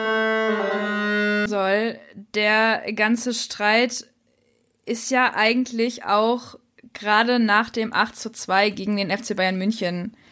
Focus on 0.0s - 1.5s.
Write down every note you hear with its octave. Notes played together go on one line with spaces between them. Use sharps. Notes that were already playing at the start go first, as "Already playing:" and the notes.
Already playing: A3
G#3
G3
G#3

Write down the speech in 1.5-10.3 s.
soll. Der ganze Streit ist ja eigentlich auch gerade nach dem 8 zu 2 gegen den FC Bayern München